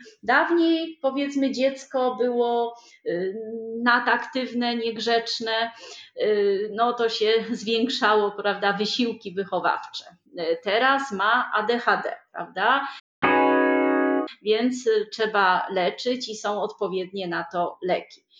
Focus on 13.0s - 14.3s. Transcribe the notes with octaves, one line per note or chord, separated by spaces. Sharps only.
C#4 D#4 F#4 G#4 B4